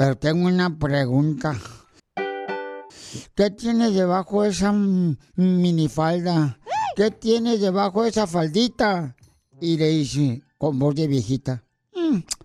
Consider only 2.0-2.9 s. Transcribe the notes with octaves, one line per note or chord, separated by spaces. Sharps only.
D4 G4 B4 G5
D4 G4 B4 A5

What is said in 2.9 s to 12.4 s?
¿Qué tienes debajo de esa minifalda? ¿Qué tienes debajo de esa faldita? Y le dice, con voz de viejita, "Mm,